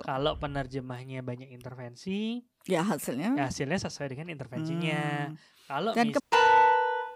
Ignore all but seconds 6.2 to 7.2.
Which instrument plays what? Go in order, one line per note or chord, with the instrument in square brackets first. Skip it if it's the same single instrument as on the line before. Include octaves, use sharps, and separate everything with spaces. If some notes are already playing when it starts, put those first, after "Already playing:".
[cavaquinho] A#4 B4 A5 B5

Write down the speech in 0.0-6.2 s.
Kalau penerjemahnya banyak intervensi, ya hasilnya ya hasilnya sesuai dengan intervensinya. Hmm. Kalau dan misal,